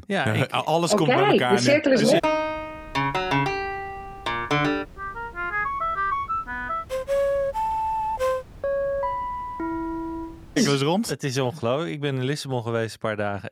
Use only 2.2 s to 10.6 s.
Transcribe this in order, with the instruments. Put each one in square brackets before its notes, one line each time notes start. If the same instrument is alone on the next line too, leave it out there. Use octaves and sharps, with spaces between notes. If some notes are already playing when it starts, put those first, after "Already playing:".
[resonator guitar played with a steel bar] D#4
C#3
F#3
C#3
G4
A#2
D3
G3
[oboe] G4
A#4
F4
G#4
C#6
E5
G4
C#6
E6
B3
E5
[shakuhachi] C5
C#5
A5
C5
[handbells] C#5
B5
E4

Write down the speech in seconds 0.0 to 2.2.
Ja, ik- Alles komt bij elkaar. de cirkel is de rond.